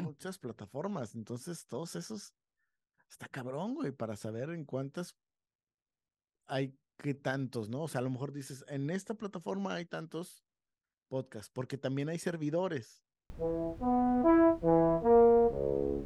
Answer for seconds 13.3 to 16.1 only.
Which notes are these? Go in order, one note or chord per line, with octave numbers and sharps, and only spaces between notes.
E3
B3
E4
E3
A#3
C#2